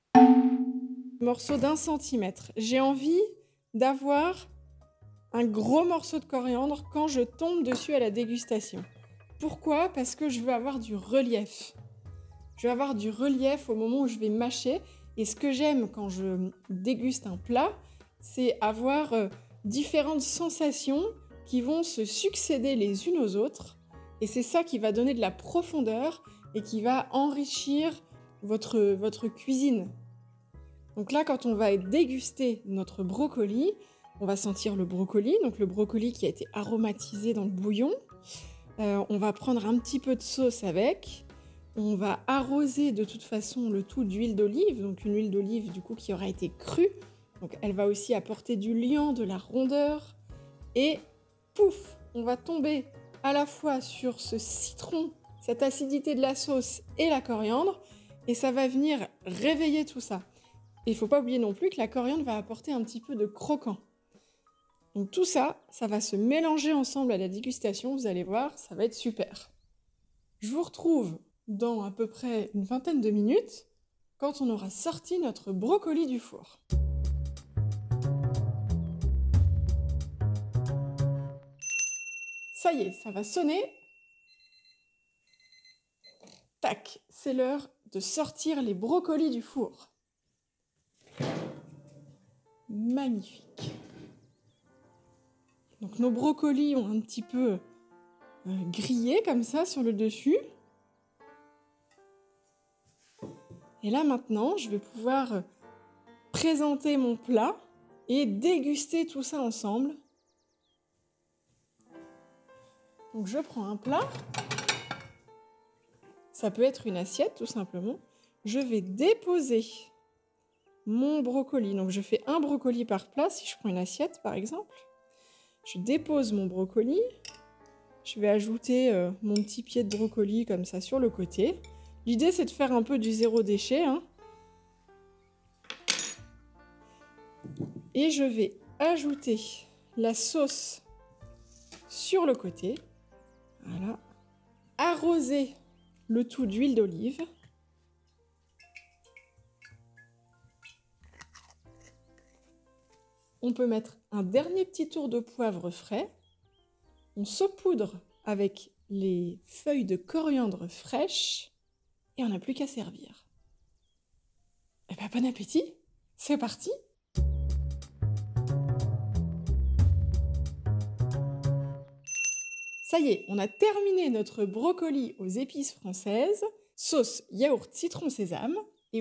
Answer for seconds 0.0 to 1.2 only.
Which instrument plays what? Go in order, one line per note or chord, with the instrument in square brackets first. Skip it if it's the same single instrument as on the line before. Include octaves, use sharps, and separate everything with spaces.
[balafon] B3 C4 A4 F#5 G5